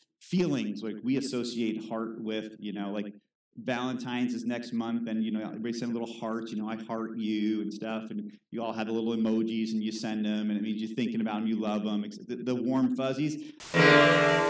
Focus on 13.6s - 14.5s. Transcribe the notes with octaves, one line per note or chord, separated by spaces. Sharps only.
E2 D3 A#3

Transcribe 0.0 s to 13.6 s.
feelings like we associate heart with, you know, like Valentine's is next month, and you know everybody send little hearts. You know, I heart you and stuff, and you all have the little emojis, and you send them, and it means you're thinking about them, you love them. The, the warm fuzzies.